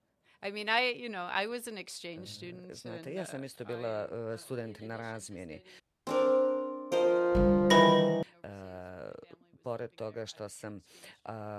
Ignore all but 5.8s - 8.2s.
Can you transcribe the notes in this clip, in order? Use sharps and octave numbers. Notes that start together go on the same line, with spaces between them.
C4 D4 A#4
F3 A#4 C5 D#5
D3 G3
D#3 E3 D#4 B4 B5 A#6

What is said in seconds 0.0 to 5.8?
I mean, I, you know, I was an exchange student. Znate, ja sam isto bila uh, student na razmjeni.